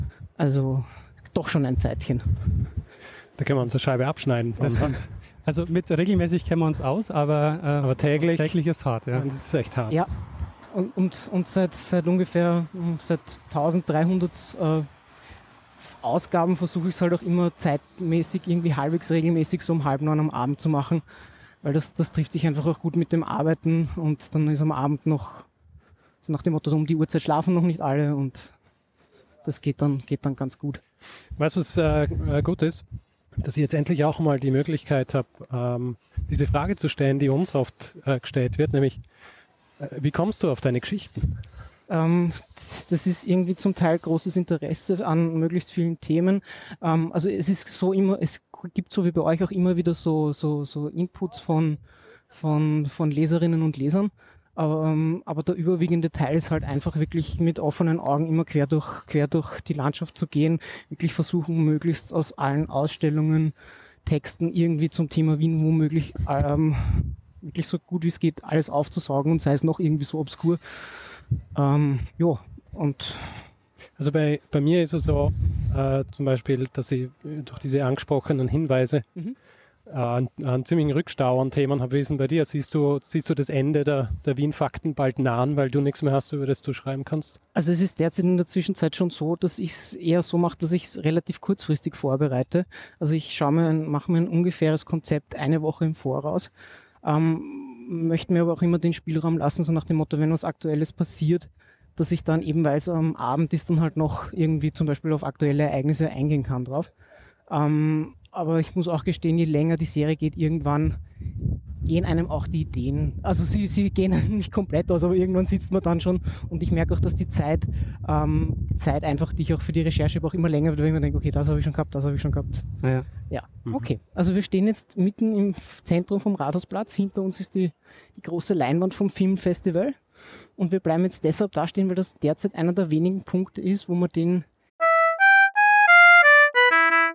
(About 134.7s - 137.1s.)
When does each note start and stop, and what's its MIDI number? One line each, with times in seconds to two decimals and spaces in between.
134.81 135.11 76
135.20 135.45 79
135.57 135.85 80
135.88 136.22 77
136.24 136.44 74
136.56 136.69 71
136.71 136.86 64
136.91 137.07 64